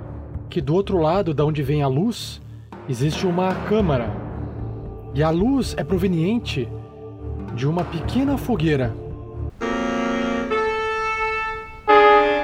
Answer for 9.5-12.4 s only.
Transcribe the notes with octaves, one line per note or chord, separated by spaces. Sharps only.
F2 F#3 A#3
A4
C#3 F3 D4 G#4